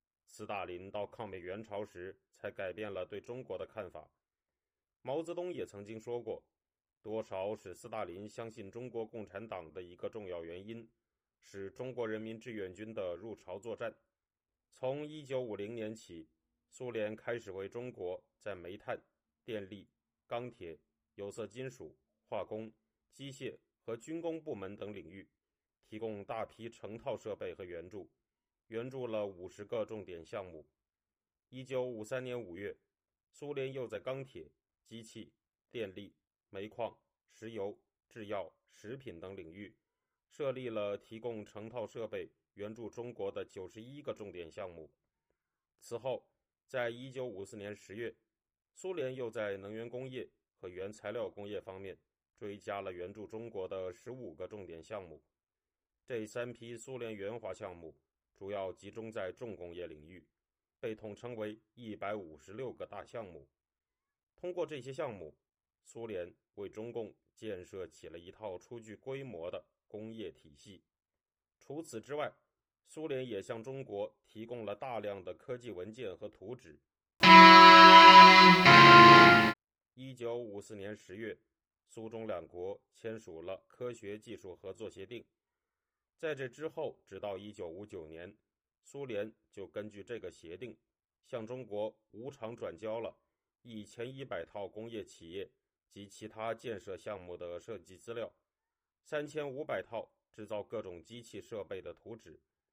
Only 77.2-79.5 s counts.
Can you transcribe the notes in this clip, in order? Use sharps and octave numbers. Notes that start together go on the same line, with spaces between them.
F#3 E4
A2 C#3 F4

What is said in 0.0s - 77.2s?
斯大林到抗美援朝时才改变了对中国的看法。毛泽东也曾经说过，多少使斯大林相信中国共产党的一个重要原因，是中国人民志愿军的入朝作战。从1950年起，苏联开始为中国在煤炭、电力、钢铁、有色金属、化工、机械和军工部门等领域。提供大批成套设备和援助，援助了五十个重点项目。一九五三年五月，苏联又在钢铁、机器、电力、煤矿、石油、制药、食品等领域设立了提供成套设备援助中国的九十一个重点项目。此后，在一九五四年十月，苏联又在能源工业和原材料工业方面追加了援助中国的十五个重点项目。这三批苏联援华项目主要集中在重工业领域，被统称为一百五十六个大项目。通过这些项目，苏联为中共建设起了一套初具规模的工业体系。除此之外，苏联也向中国提供了大量的科技文件和图纸。